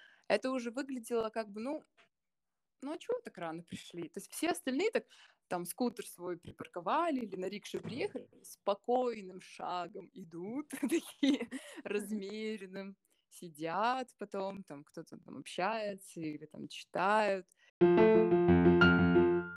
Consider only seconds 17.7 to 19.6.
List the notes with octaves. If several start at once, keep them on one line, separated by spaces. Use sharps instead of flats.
F3
A3
F3
F3
F2
F3
F2 F6
F2
F3